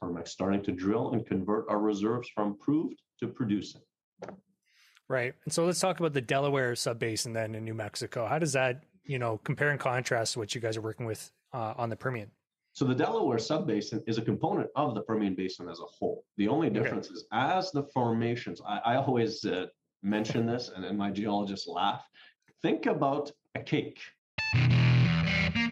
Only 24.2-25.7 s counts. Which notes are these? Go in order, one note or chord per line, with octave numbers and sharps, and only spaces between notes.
A5
B2 D#3
B2 E3
E2
E2 G3
A#3